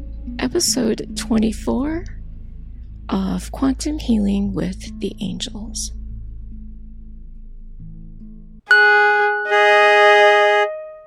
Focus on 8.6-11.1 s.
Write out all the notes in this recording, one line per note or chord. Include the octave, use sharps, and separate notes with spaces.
G#4 F#6
G#4 D#5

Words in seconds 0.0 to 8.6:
episode 24 of Quantum Healing with the Angels.